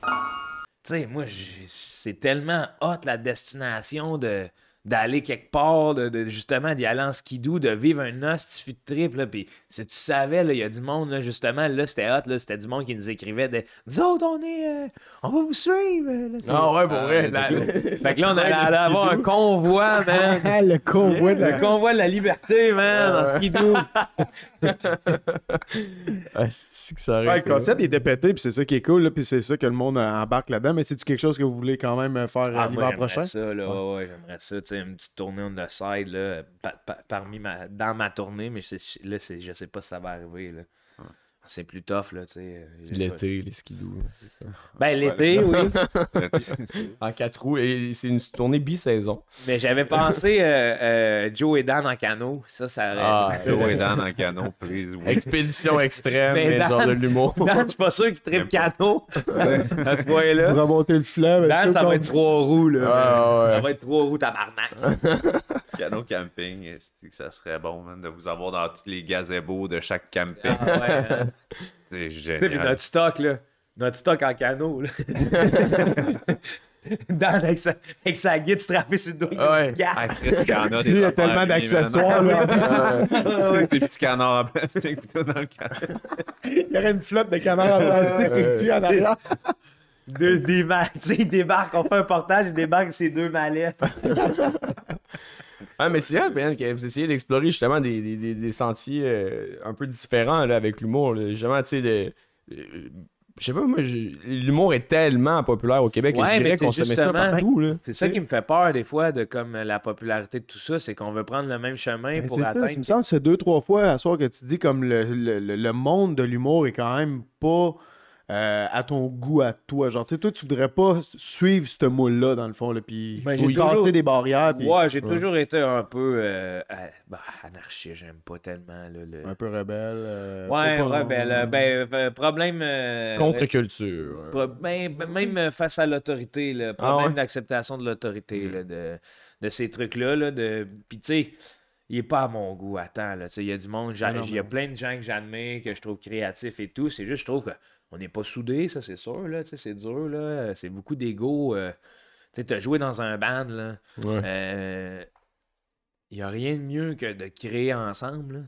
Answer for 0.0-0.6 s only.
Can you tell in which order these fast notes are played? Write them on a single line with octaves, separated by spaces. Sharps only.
D#6 F6 C#6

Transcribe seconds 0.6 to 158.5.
Tu sais, moi, c'est tellement hot la destination de d'aller quelque part, de, de- justement d'y aller en skidoo, de vivre un hostifie de trip, là, puis si tu savais, là, il y a du monde, là, justement, là, c'était hot, là, c'était du monde qui nous écrivait de «Nous autres, on est... euh, on va vous suivre! là, c'est- Ah ouais, pour vrai. la- la- Fait que là, on allait aller avoir un convoi, man! Ah, le convoi de Le la convoi de la liberté, man, en skidoo! Ah, c'est que ça Ouais, le concept il était pété, puis c'est ça qui est cool, là, puis c'est ça que le monde embarque là-dedans. Mais c'est-tu quelque chose que vous voulez quand même euh, faire euh, Ah, l'hiver j'aimerais prochain? ça, là, ouais, ouais, j'aimerais ça, tu sais, une petite tournée on the side, là, pa- pa- parmi ma, dans ma tournée, mais là, c'est- je sais pas si ça va arriver, là. C'est plus tough, là, tu sais. euh, L'été, les skidoo. Ben, l'été, oui. En quatre roues. Et c'est une tournée bi-saison. Mais j'avais pensé euh, euh, Joe et Dan en canot. Ça, ça aurait. Ah, Joe et Dan en canon, please. oui. Expédition extrême, Mais mais Dan- genre de l'humour. Dan, je suis pas sûr qu'il tripe canot à ce point-là. Pour remonter le fleuve. Dan, ça va être trois roues, là. Ah, ouais. Ça va être trois roues tabarnak. Canot camping, que ça serait bon, man, de vous avoir dans tous les gazebos de chaque camping. Ah, ouais, hein. C'est puis génial. notre stock, là. Notre stock en canot, là. Dan avec sa, avec sa guide strappée sur le dos. Ah ouais. Ah, des il y a tellement d'accessoires. là. Ces petits canards en plastique plutôt dans le canot. Il y aurait une flotte de canards en plastique et puis en arrière. Deux, des ma- tu sais, il débarque, on fait un portage, il débarque avec ses deux mallettes. Ah, mais c'est hot, man, que vous essayez d'explorer justement des, des, des, des sentiers euh, un peu différents là, avec l'humour. Justement, tu sais, de- euh, je sais pas, moi, l'humour est tellement populaire au Québec Ouais, que je dirais c'est qu'on se met ça partout. Là. C'est ça qui me fait peur des fois de comme la popularité de tout ça, c'est qu'on veut prendre le même chemin Ben, pour c'est ça, atteindre. il me semble que c'est deux, trois fois à soir que tu dis comme le, le, le- le monde de l'humour est quand même pas euh, à ton goût, à toi. Genre, tu sais, toi, tu voudrais pas suivre ce moule-là, dans le fond, puis Ben, j'ai toujours- des barrières, Ouais, j'ai toujours été un peu euh, euh, bah, anarchiste, j'aime pas tellement là, le. un peu rebelle. euh, Ouais, pas- pas- ouais, ben, ben, problème. euh, Contre-culture. Pro- ben, ben, même face à l'autorité, le Ah problème ouais? d'acceptation de l'autorité, là, de, de ces trucs-là. Là, de... Puis, tu sais, il est pas à mon goût. Attends, là, tu sais, il y a du monde, non, il y a plein de gens que j'admire, que je trouve créatifs et tout. C'est juste, je trouve qu'on n'est pas soudés, ça, c'est sûr, là, c'est dur, là. C'est beaucoup d'ego. euh, Tu sais, t'as joué dans un band, là. Ouais. Euh, il n'y a rien de mieux que de créer ensemble.